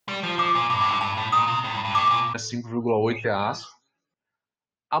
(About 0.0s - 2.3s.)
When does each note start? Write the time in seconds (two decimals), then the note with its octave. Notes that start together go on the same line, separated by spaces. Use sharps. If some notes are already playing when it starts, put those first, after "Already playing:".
0.08 G3
0.23 F3
0.39 F3 D6
0.55 A#2
0.70 G2 D6
0.81 A2
0.90 G2
1.01 G2 A5
1.17 A2
1.32 A#2 D#6
1.47 C3
1.64 A2
1.74 G2
1.85 G2
1.94 A2 D6
2.10 A#2